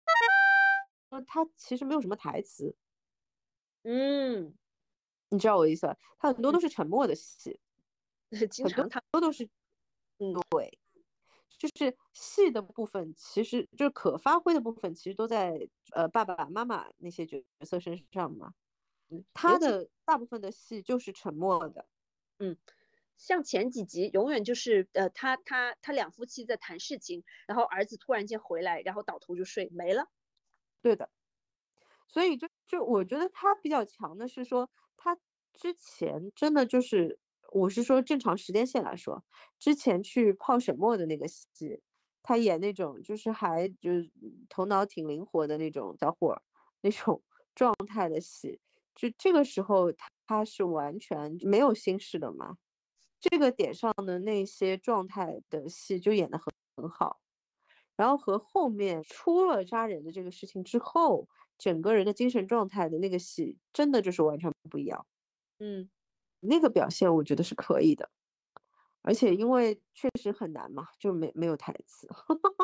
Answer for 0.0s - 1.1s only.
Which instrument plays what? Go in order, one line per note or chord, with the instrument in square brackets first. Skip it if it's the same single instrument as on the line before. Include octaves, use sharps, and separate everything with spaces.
[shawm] E5
A#5
A#4
G5